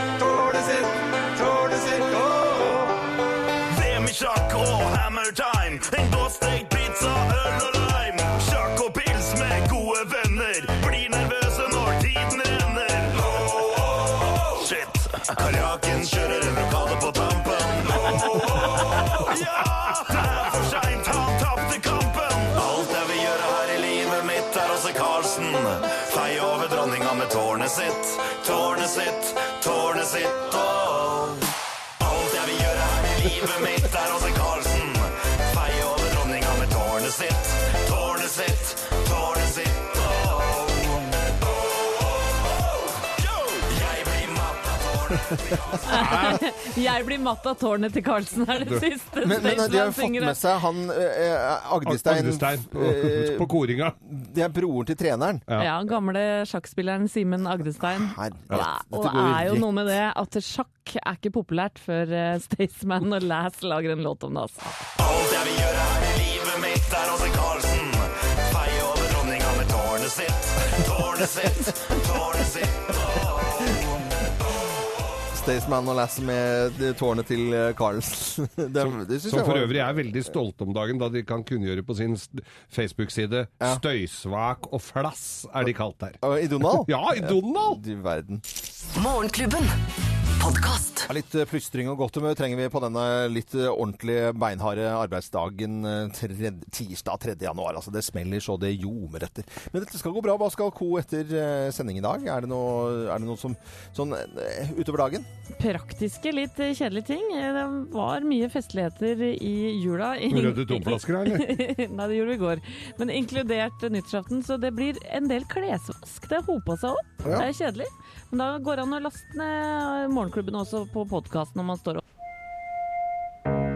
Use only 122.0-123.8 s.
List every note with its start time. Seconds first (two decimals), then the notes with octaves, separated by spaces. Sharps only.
122.20 F5
123.45 C#2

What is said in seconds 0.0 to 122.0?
tårnet sitt, tårnet sitt. Åh. VM i sjakk og hammer time. En gåstekt stekt pizza, øl og lime. Sjakk og pils med gode venner. Blir nervøse når tiden renner. Oh, shit. Karjaken kjører en rokade på tampen. Oh, ja! Det er tårnet sitt, tårnet sitt, tårnet sitt. Og alt jeg vil gjøre her i livet mitt, er Åse Karlsen. Feie over dronninga med tårnet sitt, tårnet sitt, tårnet sitt. Jeg blir matt av tårnet til Karlsen, er det siste Men, men de har jo fått med seg han eh, Agdestein. Agdestein på- eh, på koringa. Det er broren til treneren. Ja, gamle sjakkspilleren Simen Agdestein. Ja, og Dette det går er jo rett- noe med det at sjakk er ikke populært før uh, Staysman og Lass lager en låt om det. Altså. Alt jeg vil gjøre her i livet mitt er Åse Karlsen. Feie over dronninga med tårnet sitt. Tårnet sitt, tårnet sitt. Staysman og Lass med tårnet til eh, Carlsen. Det Som for øvrig er veldig stolte om dagen, da de kan kunngjøre på sin Facebook-side 'Støysvak og flass' er de kalt der. I Donald? Ja, i Donald! Du verden. Morgenklubben. Podkast. Ja, litt eh, plystring og godt humør trenger vi på denne litt ordentlige, ordentlig beinharde arbeidsdagen eh, tred, tirsdag 3. januar. Altså, det smeller så det ljomer etter. Men dette skal gå bra. Hva skal Co etter eh, sending i dag? Er det noe, er det noe som sånn eh, utover dagen? Praktiske, litt eh, kjedelige ting. Eh, Det var mye festligheter i jula. Røde tomflasker, eller? Nei, det gjorde vi i går. Men inkludert nyttårsaften, så det blir en del klesvask. Det har hopa seg opp. Ja. Det er kjedelig. Men da går det an å laste ned Morgenklubben også på podkast når man står